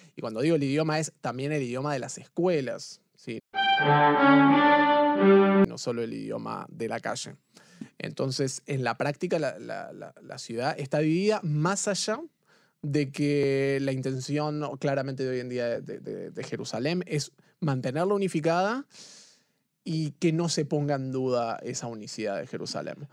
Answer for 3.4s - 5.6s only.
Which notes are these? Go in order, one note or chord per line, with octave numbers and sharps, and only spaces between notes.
G5
D3
C#4
D4
G3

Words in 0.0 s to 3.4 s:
Y cuando digo el idioma es también el idioma de las escuelas, ¿sí?